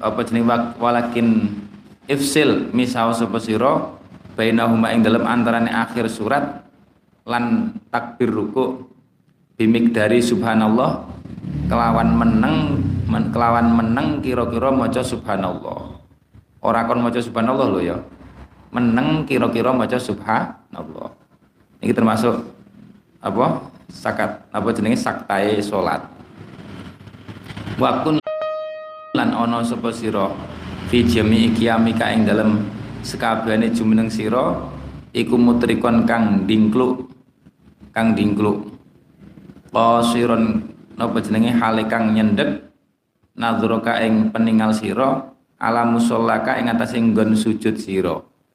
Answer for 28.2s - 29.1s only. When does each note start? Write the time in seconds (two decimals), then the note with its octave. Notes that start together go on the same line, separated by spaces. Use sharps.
28.27 D#5
28.41 D#5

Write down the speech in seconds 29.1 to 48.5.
lan ono sapa sira? Fi jami'i qiyamika ing dalem sekabehane jumeneng sira iku mutrikon kang dingkluk kang dingkluk. Qasiron napa jenenge? Hale kang nyendek. Nadhraka ing peninggal sira. Ala musallaka ing atase nggon sujud sira.